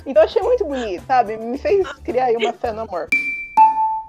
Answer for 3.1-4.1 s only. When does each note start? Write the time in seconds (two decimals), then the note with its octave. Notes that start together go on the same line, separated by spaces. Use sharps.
3.12 D7
3.57 A5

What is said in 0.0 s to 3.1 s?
Então eu achei muito bonito, sabe? Me fez criar aí uma fé no amor.